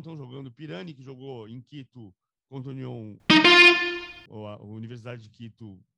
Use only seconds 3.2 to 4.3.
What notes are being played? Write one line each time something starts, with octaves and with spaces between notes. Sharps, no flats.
D#4
F4